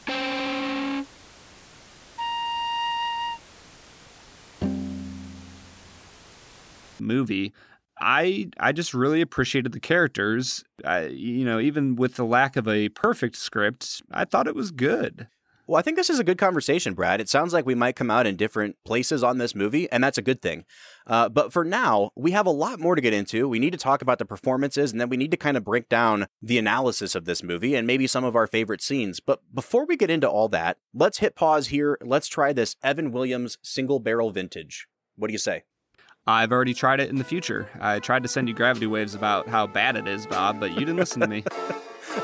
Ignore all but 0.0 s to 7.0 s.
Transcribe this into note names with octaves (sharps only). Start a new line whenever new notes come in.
C#4 C5 G5
A#5
F2 G3 C4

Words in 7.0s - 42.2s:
movie. I I just really appreciated the characters. I, you know, even with the lack of a perfect script, I thought it was good. Well, I think this is a good conversation, Brad. It sounds like we might come out in different places on this movie, and that's a good thing. Uh, but for now, we have a lot more to get into. We need to talk about the performances, and then we need to kind of break down the analysis of this movie and maybe some of our favorite scenes. But before we get into all that, let's hit pause here. Let's try this Evan Williams single barrel vintage. What do you say? I've already tried it in the future. I tried to send you gravity waves about how bad it is, Bob, but you didn't listen to me. All